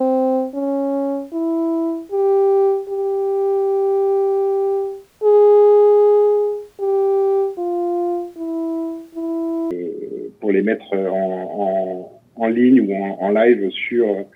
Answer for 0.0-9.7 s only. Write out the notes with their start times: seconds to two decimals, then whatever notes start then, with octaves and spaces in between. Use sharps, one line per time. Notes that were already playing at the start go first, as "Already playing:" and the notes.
Already playing: C4
0.55 C#4
1.33 E4
2.11 G4
2.89 G4
5.24 G#4
6.80 G4
7.58 F4
8.37 E4
9.15 E4